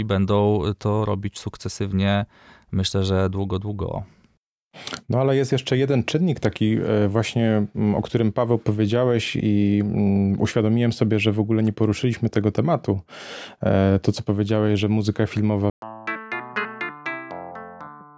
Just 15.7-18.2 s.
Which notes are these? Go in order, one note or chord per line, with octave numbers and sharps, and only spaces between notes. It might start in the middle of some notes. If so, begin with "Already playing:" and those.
A2
A3 E4
B2 F4
G#3 A3 G#4
D3 F4
C3 E4
F2
A3
D3